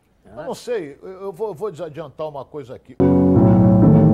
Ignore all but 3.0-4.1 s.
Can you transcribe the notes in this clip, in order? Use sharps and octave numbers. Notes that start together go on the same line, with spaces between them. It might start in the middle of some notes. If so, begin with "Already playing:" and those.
Already playing: F#2 C#3 F#3 B3
B1 A2 F#3
E1 D#2 D#3 A3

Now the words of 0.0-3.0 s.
Eu não sei, eu vou, eu vou desadiantar uma coisa aqui.